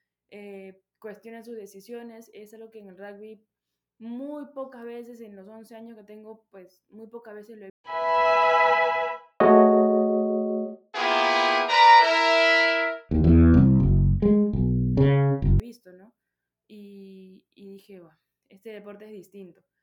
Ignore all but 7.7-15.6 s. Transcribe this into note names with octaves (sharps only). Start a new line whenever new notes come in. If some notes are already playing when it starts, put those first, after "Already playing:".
B4 E5 G#5 B5
A3 F#4 G#4 C#5 D#5
A#3 B3 E4 F4 G4 G#4
A#4 B4 D5 A#5
E4 A#4 E5
D#2
E2
C2
F#1
G#3
B1
C#3
F#1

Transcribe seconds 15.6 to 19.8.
visto, ¿no? Y, y dije, bueno, este deporte es distinto.